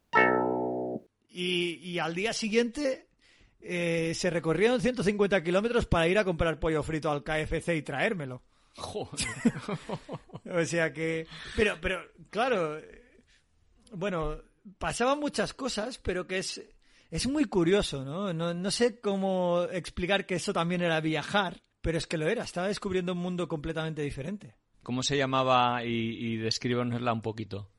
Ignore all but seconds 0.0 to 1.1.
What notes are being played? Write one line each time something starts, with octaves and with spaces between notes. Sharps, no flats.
B1 A4 A#5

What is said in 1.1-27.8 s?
y, y al día siguiente eh, se recorrieron 150 kilómetros para ir a comprar pollo frito al KFC y traérmelo. Joder. O sea que, pero, pero, claro, eh, bueno, pasaban muchas cosas, pero que es, es muy curioso, ¿no? ¿no? No sé cómo explicar que eso también era viajar, pero es que lo era, estaba descubriendo un mundo completamente diferente. ¿Cómo se llamaba y, y descríbanosla un poquito?